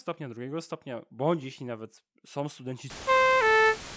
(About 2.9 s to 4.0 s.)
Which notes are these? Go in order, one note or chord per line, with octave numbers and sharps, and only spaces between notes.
C5
A4